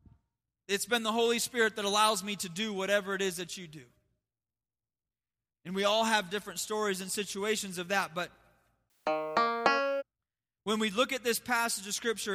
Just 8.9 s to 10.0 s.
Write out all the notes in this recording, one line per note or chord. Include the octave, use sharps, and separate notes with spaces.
D#3
A#3
C#4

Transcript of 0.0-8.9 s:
it's been the Holy Spirit that allows me to do whatever it is that you do. And we all have different stories and situations of that, but